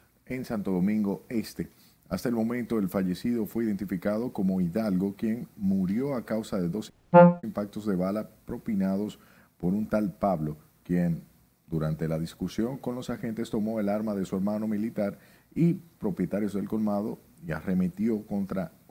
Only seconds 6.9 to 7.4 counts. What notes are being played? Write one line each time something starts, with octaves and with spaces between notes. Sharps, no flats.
F3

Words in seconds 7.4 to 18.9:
impactos de bala propinados por un tal Pablo, quien durante la discusión con los agentes tomó el arma de su hermano militar y propietarios del colmado y arremetió contra